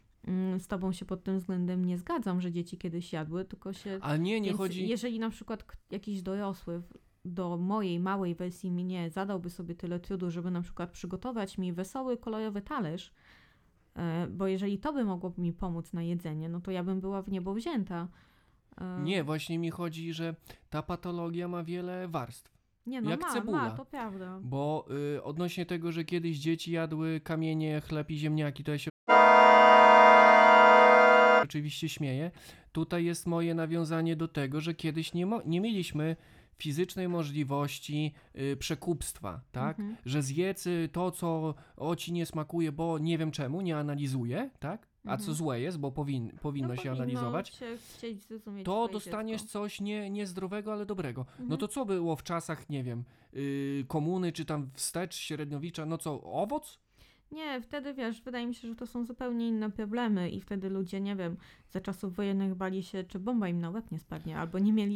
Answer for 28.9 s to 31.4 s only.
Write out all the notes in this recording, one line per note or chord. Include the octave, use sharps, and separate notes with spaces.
A3 B3 D#4 A#4 B4 F5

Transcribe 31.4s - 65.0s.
oczywiście śmieję. Tutaj jest moje nawiązanie do tego, że kiedyś nie, nie mieliśmy fizycznej możliwości y, przekupstwa, tak? Mhm. Że zjedz y, to, co o ci nie smakuje, bo nie wiem czemu, nie analizuje, tak? A co Mhm. złe jest, bo powin, powinno no, się powinno analizować. Się To dostaniesz dziecko. coś nie, niezdrowego, ale dobrego. No Mhm. to co było w czasach, nie wiem, y, komuny, czy tam wstecz, średniowicza, no co, owoc? Nie, wtedy wiesz, wydaje mi się, że to są zupełnie inne problemy i wtedy ludzie, nie wiem, za czasów wojennych bali się, czy bomba im na łeb nie spadnie, albo nie mieli